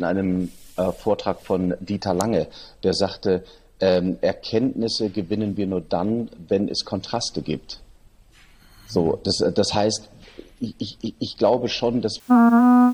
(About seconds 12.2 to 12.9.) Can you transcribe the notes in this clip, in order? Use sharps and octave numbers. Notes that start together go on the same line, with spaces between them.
B3
A#3
A#3
B3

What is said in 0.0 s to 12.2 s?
einem äh, Vortrag von Dieter Lange, der sagte, ähm, Erkenntnisse gewinnen wir nur dann, wenn es Kontraste gibt. So, das, das heißt, ich, ich, ich glaube schon, dass